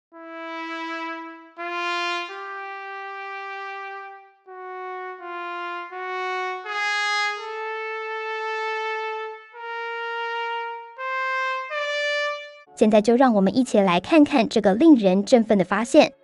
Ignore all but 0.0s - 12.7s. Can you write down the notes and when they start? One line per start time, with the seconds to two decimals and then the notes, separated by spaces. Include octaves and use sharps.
0.15 E4
1.60 F4
2.31 G4
4.49 F#4
5.21 F4
5.93 F#4
6.66 G#4
7.38 A4
9.55 A#4
10.99 C5
11.72 D5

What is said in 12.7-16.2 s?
现在就让我们一起来看看这个令人振奋的发现。